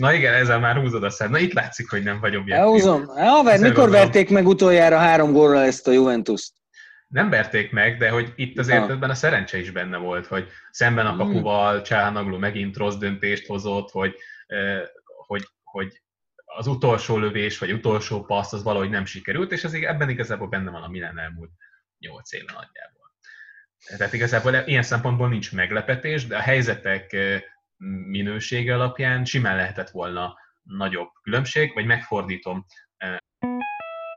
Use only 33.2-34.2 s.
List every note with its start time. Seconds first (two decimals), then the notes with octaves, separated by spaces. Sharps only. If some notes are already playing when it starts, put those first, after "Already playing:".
33.43 B3
33.61 G#5
33.80 E5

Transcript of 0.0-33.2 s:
Na igen, ezzel már húzod a szem. Na itt látszik, hogy nem vagy objektív. Elhúzom. Haver, mikor verték meg utoljára három gólra ezt a Juventus-t? Nem verték meg, de hogy itt azért ha. ebben a szerencse is benne volt, hogy szemben a hmm. kapuval Csáhanaglu megint rossz döntést hozott, hogy, hogy, hogy az utolsó lövés, vagy utolsó passz, az valahogy nem sikerült, és ez ebben igazából benne van a Milan elmúlt nyolc éve nagyjából. Tehát igazából ilyen szempontból nincs meglepetés, de a helyzetek minősége alapján simán lehetett volna nagyobb különbség, vagy megfordítom